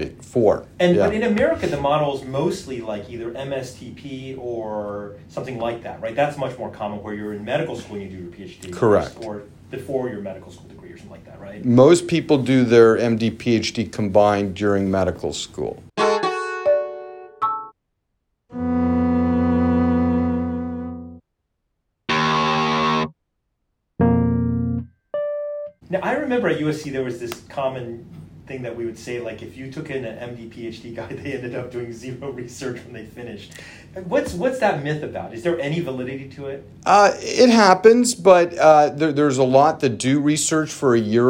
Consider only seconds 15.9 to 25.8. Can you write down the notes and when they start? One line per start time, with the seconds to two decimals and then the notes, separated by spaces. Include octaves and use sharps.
15.97 G#3 F#4 A4
16.23 F#4
16.66 D5
17.42 A5 C#6 E6
18.54 F2 B3
22.10 D#2
24.00 F2 B2 A#3 C4
25.14 D5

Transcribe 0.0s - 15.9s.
Right. Four. And yeah. but in America, the model is mostly like either MSTP or something like that, right? That's much more common where you're in medical school and you do your PhD. Correct. Or before your medical school degree or something like that, right? Most people do their MD PhD combined during medical school.